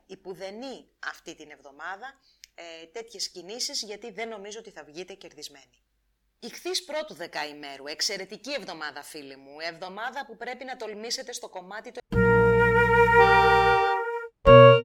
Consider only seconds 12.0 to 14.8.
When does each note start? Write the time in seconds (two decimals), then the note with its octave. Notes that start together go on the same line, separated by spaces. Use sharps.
12.12 A#1 F#3 A#4
13.18 G4
14.47 B2 A#4 C#5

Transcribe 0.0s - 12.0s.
Υπουδενή αυτή την εβδομάδα ε, τέτοιες κινήσεις, γιατί δεν νομίζω ότι θα βγείτε κερδισμένοι. Ιχθείς πρώτου δεκαημέρου, εξαιρετική εβδομάδα φίλοι μου, εβδομάδα που πρέπει να τολμήσετε στο κομμάτι το